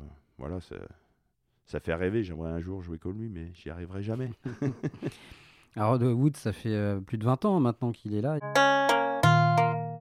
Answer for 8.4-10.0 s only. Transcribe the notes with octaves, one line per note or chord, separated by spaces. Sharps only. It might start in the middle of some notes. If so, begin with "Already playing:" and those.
Already playing: C#3 G#3
C#4
A#3
A#2 D#3 F4
A#3